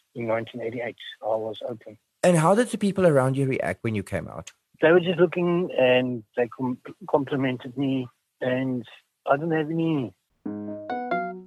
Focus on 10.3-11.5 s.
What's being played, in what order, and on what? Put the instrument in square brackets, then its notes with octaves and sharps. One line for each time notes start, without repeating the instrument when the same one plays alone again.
[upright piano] G#2
D#4
[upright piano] B3 [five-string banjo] F#5
[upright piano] F#3 [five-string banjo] F5